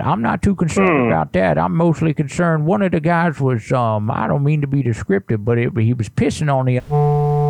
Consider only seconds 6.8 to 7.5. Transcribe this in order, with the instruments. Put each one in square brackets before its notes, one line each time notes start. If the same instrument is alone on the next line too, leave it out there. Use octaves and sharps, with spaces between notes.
[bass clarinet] D3